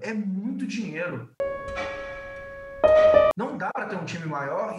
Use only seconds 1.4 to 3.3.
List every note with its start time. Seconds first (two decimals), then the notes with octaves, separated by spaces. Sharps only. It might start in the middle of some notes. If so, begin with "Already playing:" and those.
Already playing: C#5
2.84 D#5
3.14 D5